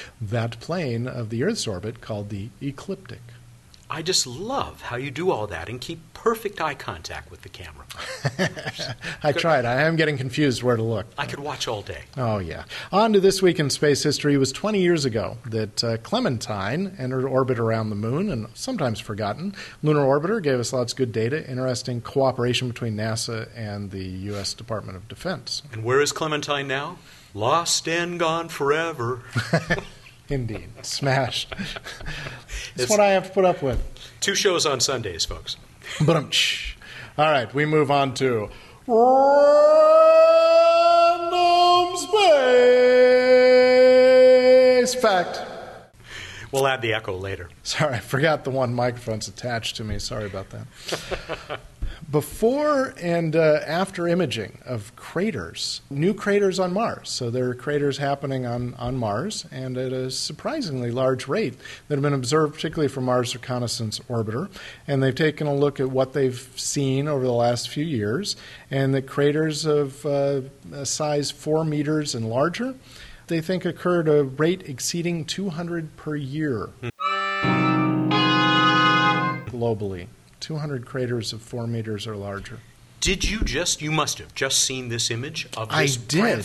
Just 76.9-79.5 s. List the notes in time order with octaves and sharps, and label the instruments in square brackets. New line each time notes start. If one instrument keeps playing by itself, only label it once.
[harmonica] G3 D5 E6
[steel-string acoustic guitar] C3 F#3 [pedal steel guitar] D#3 F3 D#4
[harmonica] B3 C5 [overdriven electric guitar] G#4